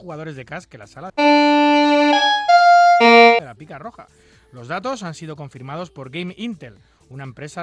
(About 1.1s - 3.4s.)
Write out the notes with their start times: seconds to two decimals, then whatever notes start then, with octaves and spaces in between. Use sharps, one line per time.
1.19 D4
2.13 G#5
2.49 F5
3.01 A#3